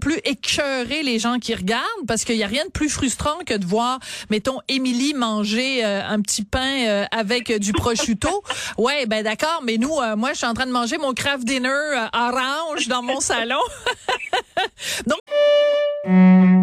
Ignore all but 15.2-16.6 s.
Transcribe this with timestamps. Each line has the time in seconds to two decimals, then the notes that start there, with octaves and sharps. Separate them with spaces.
15.31 D5
16.07 F#3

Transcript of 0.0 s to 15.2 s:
plus écœurer les gens qui regardent parce qu'il y a rien de plus frustrant que de voir mettons Émilie manger euh, un petit pain euh, avec du prosciutto. ouais, ben d'accord, mais nous euh, moi je suis en train de manger mon craft dinner euh, orange dans mon salon. Donc